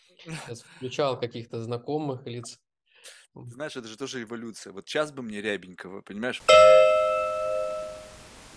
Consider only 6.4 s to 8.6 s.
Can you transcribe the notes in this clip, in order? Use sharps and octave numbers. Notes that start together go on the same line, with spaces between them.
C5 D#5 E6 E7